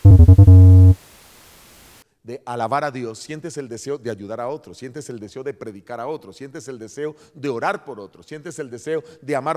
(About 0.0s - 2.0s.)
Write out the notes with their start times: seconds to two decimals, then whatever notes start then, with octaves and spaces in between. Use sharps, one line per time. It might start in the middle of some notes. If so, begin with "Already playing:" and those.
0.05 G2
0.11 F#2
0.19 E2
0.28 F#2
0.38 G2
0.47 F#2